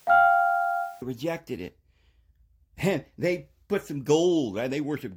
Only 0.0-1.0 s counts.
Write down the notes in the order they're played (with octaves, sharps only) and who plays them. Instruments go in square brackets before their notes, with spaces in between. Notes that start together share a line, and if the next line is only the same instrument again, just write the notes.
[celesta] F5 G5 F6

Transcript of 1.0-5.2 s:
rejected it. And they put some gold, right? They worshiped